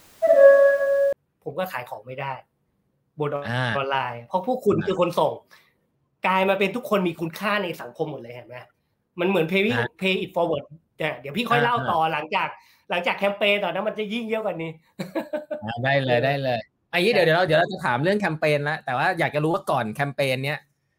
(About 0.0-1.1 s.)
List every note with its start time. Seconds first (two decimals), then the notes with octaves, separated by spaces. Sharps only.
0.22 E5
0.28 D5
0.34 C#5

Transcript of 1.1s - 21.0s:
ผมก็ขายของไม่ได้บนออนไลน์ เพราะพวกคุณคือคนส่งกลายมาเป็นทุกคนมีคุณค่าในสังคมหมดเลยเห็นไหม มันเหมือน pay pay it forward เดี๋ยวพี่ค่อยเล่าต่อหลังจากหลังจากแคมเปญต่อนั้นมันจะยิ่งเยอะกว่านี้ได้เลยได้เลยอันนี้เดี๋ยวเดี๋ยวเราเดี๋ยวเราจะถามเรื่องแคมเปญแล้วแต่ว่าอยากจะรู้ว่าก่อนแคมเปญเนี้ย